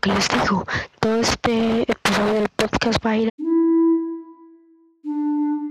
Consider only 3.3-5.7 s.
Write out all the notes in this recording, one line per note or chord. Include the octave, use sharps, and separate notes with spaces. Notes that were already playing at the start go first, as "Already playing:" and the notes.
D4
E4
D4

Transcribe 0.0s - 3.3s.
que les digo. Todo este episodio del podcast va a ir